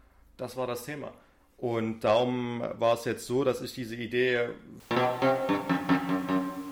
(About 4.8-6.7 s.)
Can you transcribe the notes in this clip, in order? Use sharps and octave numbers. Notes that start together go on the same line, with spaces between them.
A#2
B2
C3
G2
F2
F2
F#2
F#2